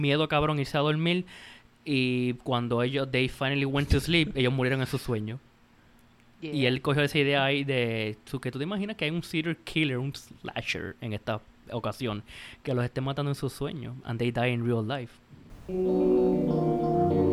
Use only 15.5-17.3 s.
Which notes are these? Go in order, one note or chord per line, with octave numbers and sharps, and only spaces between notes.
F#3
B3 D4
F#3
B3 D4
D#3
A#3 F4
D#3
A#3 F4
F#2
D3 F#3 A#3 D4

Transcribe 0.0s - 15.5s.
miedo cabrón irse a dormir y cuando ellos, they finally went to sleep, ellos murieron en su sueño. Y él cogió esa idea ahí de su- que tú te imaginas que hay un serial killer, un slasher en esta ocasión, que los esté matando en sus sueños, and they die in real life.